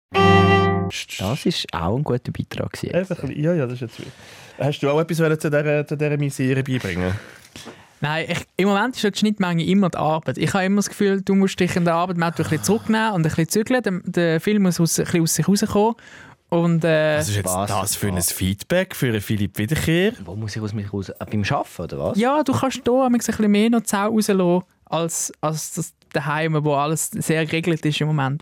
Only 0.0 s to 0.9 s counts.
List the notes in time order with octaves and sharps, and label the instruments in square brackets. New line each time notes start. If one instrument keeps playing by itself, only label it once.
[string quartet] G2 F3 G4